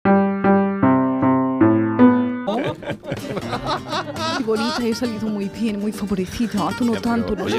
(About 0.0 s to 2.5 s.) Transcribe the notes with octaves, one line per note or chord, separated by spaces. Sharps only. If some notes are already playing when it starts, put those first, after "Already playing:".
G3
G3
C3
C3
A2
B3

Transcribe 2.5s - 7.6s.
Muy bonita, he salido muy bien, muy favorecida. Tú no tanto, no Oye, sé.